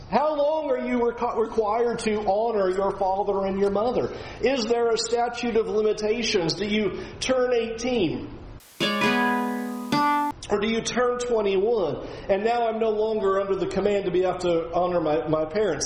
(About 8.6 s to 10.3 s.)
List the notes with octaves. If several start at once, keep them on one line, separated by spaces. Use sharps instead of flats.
G#3 C#5 D5
B3 G#4 B4
D4